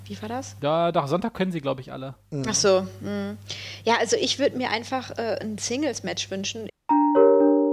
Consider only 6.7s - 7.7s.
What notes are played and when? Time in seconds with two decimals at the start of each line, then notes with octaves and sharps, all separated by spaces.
6.89 D4 A#5
7.15 G4 A#4 C#5
7.40 D4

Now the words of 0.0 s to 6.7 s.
Wie war das? Ja, doch, Sonntag können sie, glaube ich, alle. Mhm. Ach so. Mh. Ja, also ich würde mir einfach äh, ein Singles-Match wünschen.